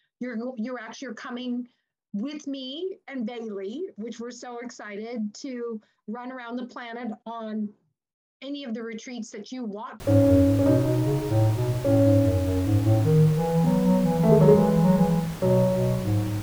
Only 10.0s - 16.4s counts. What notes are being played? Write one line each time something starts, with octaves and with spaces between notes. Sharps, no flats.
G#2 C#4
F#2
G#2
C#4
B2 D#4
B2
C#3
A2
B2
A2 C#4
G#2
F#2
F#2
G#2
A2
D#3
E3
F#3 B3
F#3
E3
D#3 A3
G#3
F#3
G#3
E3
F#3
E3
B2 F#3
B2
G#2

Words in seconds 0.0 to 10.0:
You're you're actually you're coming with me and Bailey, which we're so excited to run around the planet on any of the retreats that you want